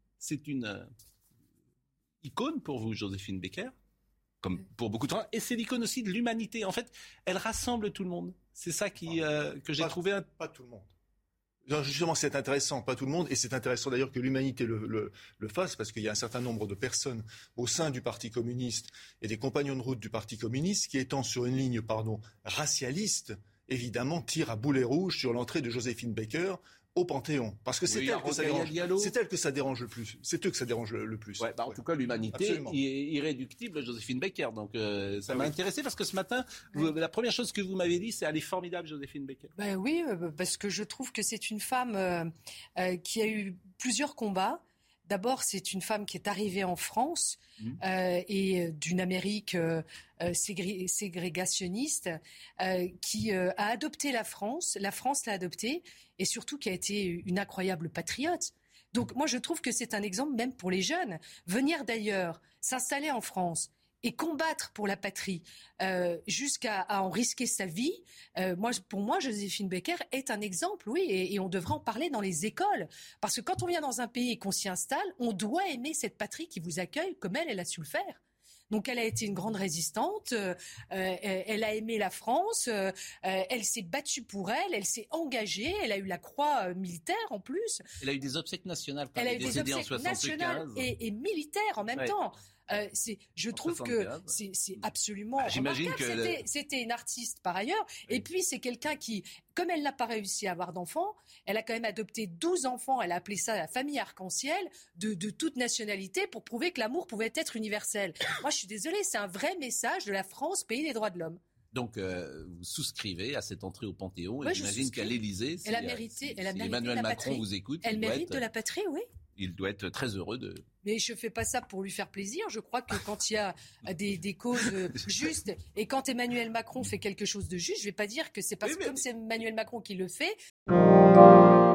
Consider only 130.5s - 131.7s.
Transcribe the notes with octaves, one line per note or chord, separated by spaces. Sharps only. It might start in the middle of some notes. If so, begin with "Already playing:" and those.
A#1 D#3 F3 G3
A#3 F4 G4 D5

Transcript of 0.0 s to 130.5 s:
c'est une euh, icône pour vous, Joséphine Baker, comme pour beaucoup de gens, et c'est l'icône aussi de l'humanité. En fait, elle rassemble tout le monde. C'est ça qui euh, que j'ai trouvé. un- Pas tout le monde. Non, justement, c'est intéressant, pas tout le monde, et c'est intéressant d'ailleurs que l'humanité le, le, le fasse, parce qu'il y a un certain nombre de personnes au sein du Parti communiste et des compagnons de route du Parti communiste qui, étant sur une ligne, pardon, racialiste, évidemment, tirent à boulet rouge sur l'entrée de Joséphine Baker au Panthéon. Parce que c'est Oui, elle, que ça Rokhaya dérange- Diallo. c'est elle que ça dérange le plus. C'est eux que ça dérange le, le plus. Ouais, bah, en Ouais. tout cas, l'humanité Absolument. est irréductible, Joséphine Baker. Donc, euh, ça Ah m'a oui. intéressé parce que ce matin, vous- la première chose que vous m'avez dit, c'est elle est formidable, Joséphine Baker. Ben oui, euh, parce que je trouve que c'est une femme euh, euh, qui a eu plusieurs combats. D'abord, c'est une femme qui est arrivée en France Mhm. euh, et euh, d'une Amérique euh, ségré- ségrégationniste euh, qui a adopté la France. La France l'a adoptée et surtout qui a été une incroyable patriote. Donc moi, je trouve que c'est un exemple même pour les jeunes. Venir d'ailleurs, s'installer en France et combattre pour la patrie euh, jusqu'à à en risquer sa vie, euh, moi, pour moi, Joséphine Baker est un exemple, oui, et, et on devrait en parler dans les écoles. Parce que quand on vient dans un pays et qu'on s'y installe, on doit aimer cette patrie qui vous accueille comme elle, elle a su le faire. Donc elle a été une grande résistante, euh, euh, elle a aimé la France, euh, euh, elle s'est battue pour elle, elle s'est engagée, elle a eu la croix euh, militaire en plus, Elle a eu des obsèques nationales quand elle a eu des obsèques 75. nationales et, et militaires en même Ouais. temps. Euh, c'est, je En trouve que 75. c'est, c'est absolument. Ah, j'imagine que le- c'était, c'était une artiste par ailleurs, et puis c'est quelqu'un qui, comme elle n'a pas réussi à avoir d'enfants, elle a quand même adopté 12 enfants. Elle a appelé ça la famille arc-en-ciel de, de toute nationalité pour prouver que l'amour pouvait être universel. Moi, je suis désolée, c'est un vrai message de la France, pays des droits de l'homme. Donc, euh, vous souscrivez à cette entrée au Panthéon. Ouais, j'imagine qu'à l'Élysée, Elle a euh, mérité- si- elle a mérité Emmanuel la Macron patrie. vous écoute. Elle mérite être- de la patrie, oui. Il doit être très heureux de. Mais je fais pas ça pour lui faire plaisir. Je crois que quand il y a des, des causes euh, justes et quand Emmanuel Macron fait quelque chose de juste, je vais pas dire que c'est parce Oui, que comme c'est Emmanuel Macron qui le fait